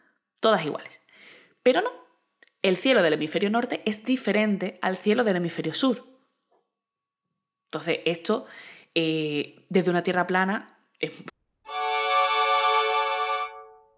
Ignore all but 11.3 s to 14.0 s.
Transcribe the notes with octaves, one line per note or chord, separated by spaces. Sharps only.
A4 C#5 F#5 D6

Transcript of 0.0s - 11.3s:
todas iguales. Pero no, el cielo del hemisferio norte es diferente al cielo del hemisferio sur. Entonces, esto eh, desde una tierra plana es